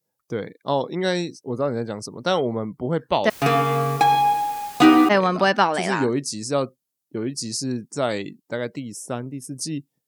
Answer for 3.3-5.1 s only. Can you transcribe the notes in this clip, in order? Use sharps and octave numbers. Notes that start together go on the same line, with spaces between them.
C#3 A#3
G#5
B3 D#4 G4